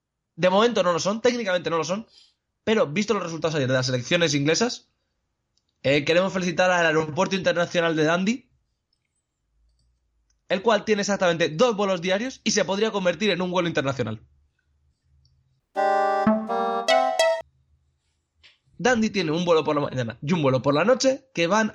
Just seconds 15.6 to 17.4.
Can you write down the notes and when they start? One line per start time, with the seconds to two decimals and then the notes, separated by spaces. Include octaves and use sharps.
15.76 G#3 D4 G4
16.27 A3
16.48 G3 A#3
16.88 C4 E5 F#5
17.19 E5 A#5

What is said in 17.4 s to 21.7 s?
Dundee tiene un vuelo por la mañana y un vuelo por la noche que van